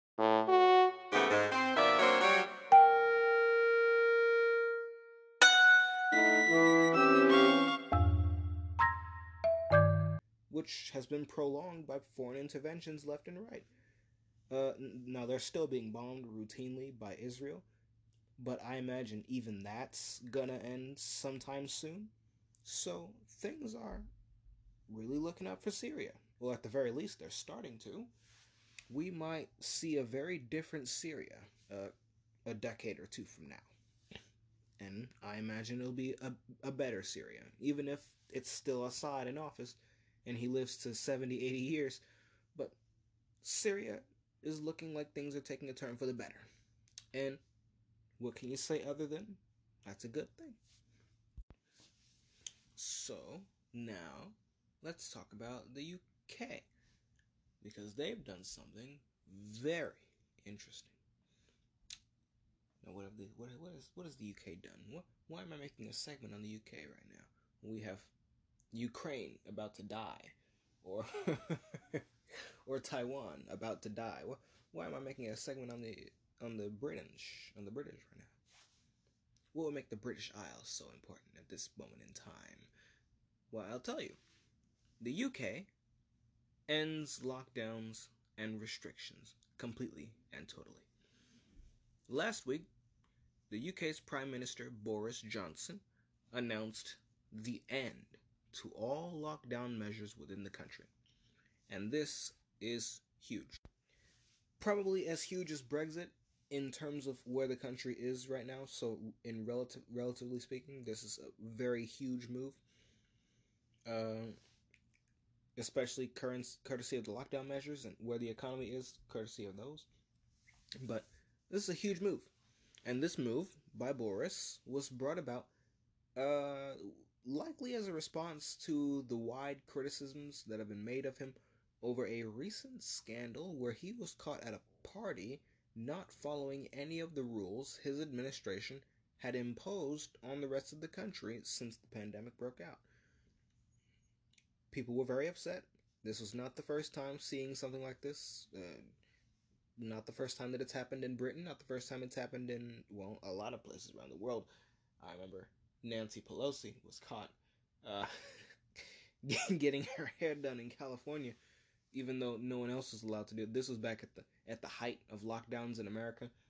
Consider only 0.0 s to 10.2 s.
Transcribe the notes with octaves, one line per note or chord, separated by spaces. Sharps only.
A2
F#4
G#2 C#3 E3 A3 B3 G4
G#2
C4 C5
B2 D#3 F3 D5 E5
F#3 A#3 C4 D4 C5 C#5
F#3 G3 C#5
A#4 G5
F#5
A3 D#4 E4 B6
E3 E4
E3 C4 C#4 G4 E6
F5 C#6
E2 G2 E6
A#5 C6 E6 G#6 A#6
E5
G2 D#3 D5 D6 G6 G#6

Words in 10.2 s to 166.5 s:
which has been prolonged by foreign interventions left and right. Uh, now, they're still being bombed routinely by Israel, but I imagine even that's gonna end sometime soon. So, things are really looking up for Syria. Well, at the very least, they're starting to we might see a very different Syria uh, a decade or two from now. And I imagine it'll be a, a better Syria, even if it's still Assad in office and he lives to 70, 80 years. But Syria is looking like things are taking a turn for the better. And what can you say other than that's a good thing? So, now let's talk about the UK because they've done something very interesting. Now, what have the what what is what has the UK done? What why am I making a segment on the UK right now? We have Ukraine about to die, or or Taiwan about to die. Why, why am I making a segment on the on the British on the British right now? What would make the British Isles so important at this moment in time? Well, I'll tell you. The UK ends lockdowns and restrictions completely and totally. Last week, the UK's Prime Minister Boris Johnson announced the end to all lockdown measures within the country. And this is huge. Probably as huge as Brexit in terms of where the country is right now. So, in relative, relatively speaking, this is a very huge move. Uh, especially current, courtesy of the lockdown measures and where the economy is, courtesy of those. But this is a huge move. And this move by Boris was brought about uh, likely as a response to the wide criticisms that have been made of him over a recent scandal where he was caught at a party not following any of the rules his administration had imposed on the rest of the country since the pandemic broke out people were very upset. This was not the first time seeing something like this. Uh, not the first time that it's happened in Britain. Not the first time it's happened in well a lot of places around the world. I remember Nancy Pelosi was caught uh, getting her hair done in California, even though no one else was allowed to do it. This was back at the at the height of lockdowns in America.